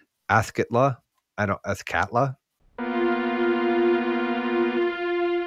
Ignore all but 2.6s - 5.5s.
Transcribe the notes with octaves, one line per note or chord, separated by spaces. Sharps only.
A#3 B3 F4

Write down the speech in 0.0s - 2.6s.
Athkatla. I don't Athkatla.